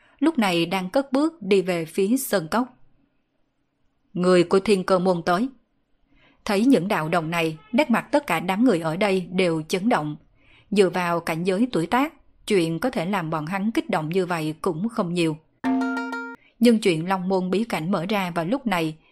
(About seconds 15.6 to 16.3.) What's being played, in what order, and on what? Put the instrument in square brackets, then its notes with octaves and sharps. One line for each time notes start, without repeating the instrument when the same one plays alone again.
[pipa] A#3 [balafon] C4
[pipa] A#4
A#4
A#4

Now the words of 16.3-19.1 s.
Nhưng chuyện Long Môn bí cảnh mở ra vào lúc này